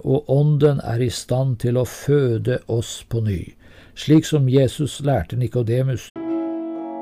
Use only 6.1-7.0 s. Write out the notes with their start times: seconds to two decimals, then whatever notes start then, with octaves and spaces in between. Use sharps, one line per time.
6.16 F#3 A#3 C#4 E4 F#4
6.75 F#3 A#3 C#4 F#4